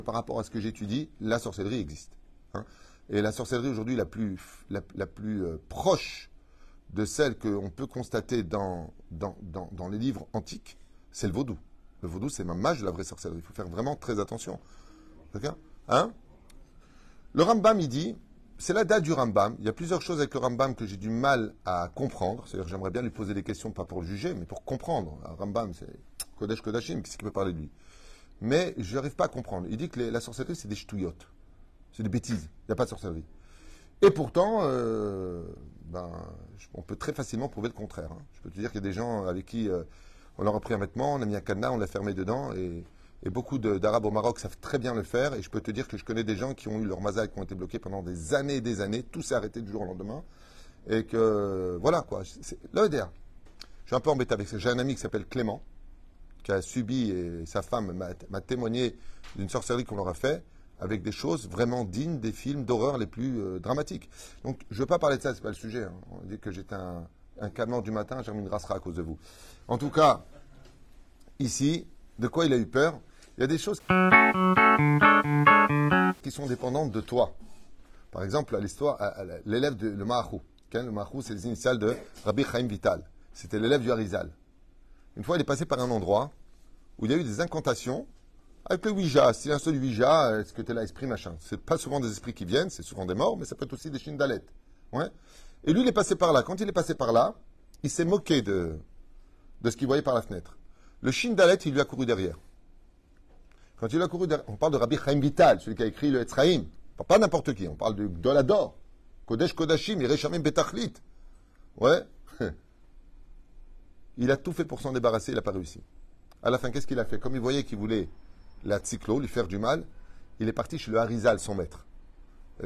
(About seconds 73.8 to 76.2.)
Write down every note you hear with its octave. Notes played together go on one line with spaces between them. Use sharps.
F#3
A3 C#4 F#4 A4
F#3
A3 C#4 F#4 A4
D3
G#3 D4 A4 C#5
D3
G#3 D4 A4 C#5
D3
F#3 C#4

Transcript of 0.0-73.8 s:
par rapport à ce que j'étudie, la sorcellerie existe. hein. Et la sorcellerie aujourd'hui la plus, la, la plus euh, proche de celle qu'on peut constater dans, dans, dans, les livres antiques, c'est le vaudou. Le vaudou, c'est ma mage de la vraie sorcellerie. Il faut faire vraiment très attention. Hein Le Rambam, il dit, c'est la date du Rambam. Il y a plusieurs choses avec le Rambam que j'ai du mal à comprendre. C'est-à-dire que j'aimerais bien lui poser des questions, pas pour le juger, mais pour comprendre. Le Rambam, c'est Kodesh Kodashim, qu'est-ce qui peut parler de lui? Mais je n'arrive pas à comprendre. Il dit que la sorcellerie, c'est des ch'touillottes. C'est des bêtises. Il n'y a pas de sorcellerie. Et pourtant, euh, ben, on peut très facilement prouver le contraire. hein. Je peux te dire qu'il y a des gens avec qui euh, on leur a pris un vêtement, on a mis un cadenas, on l'a fermé dedans, et, et beaucoup d'Arabes au Maroc savent très bien le faire. Et je peux te dire que je connais des gens qui ont eu leur mazal, qui ont été bloqués pendant des années et des années, tout s'est arrêté du jour au lendemain, et que voilà quoi. L'EDR. Je suis un peu embêté avec ça. J'ai un ami qui s'appelle Clément, qui a subi, et sa femme m'a témoigné d'une sorcellerie qu'on leur a fait, avec des choses vraiment dignes des films d'horreur les plus euh, dramatiques. Donc, je ne veux pas parler de ça, c'est pas le sujet. hein. On dit que j'étais un, un du matin, j'ai grassera à cause de vous. En tout cas, ici, de quoi il a eu peur? Il y a des choses